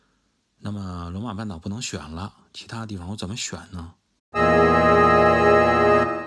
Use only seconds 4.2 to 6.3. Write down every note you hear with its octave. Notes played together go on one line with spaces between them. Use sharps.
E2 A#2 G#4 D#5 E6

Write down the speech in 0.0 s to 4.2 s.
那么罗马半岛不能选了，其他地方我怎么选呢？